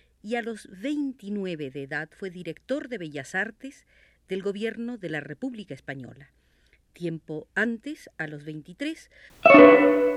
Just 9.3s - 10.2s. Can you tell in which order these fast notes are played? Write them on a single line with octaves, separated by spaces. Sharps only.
E5 C#5 D4 B4